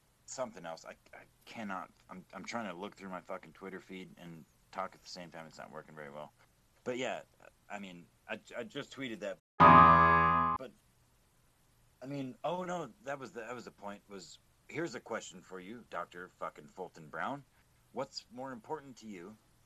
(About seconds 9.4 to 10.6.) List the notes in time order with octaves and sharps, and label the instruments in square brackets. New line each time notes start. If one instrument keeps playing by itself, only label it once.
[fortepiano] E2 [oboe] G#4 [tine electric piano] G#5 C6 D6 [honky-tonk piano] B5 D#6